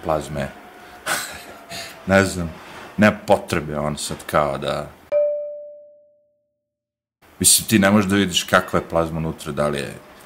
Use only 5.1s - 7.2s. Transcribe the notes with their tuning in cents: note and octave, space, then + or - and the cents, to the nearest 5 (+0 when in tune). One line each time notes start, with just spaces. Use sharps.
D5 +5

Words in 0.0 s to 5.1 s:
plazme, ne znam, nema potrebe on sad kao da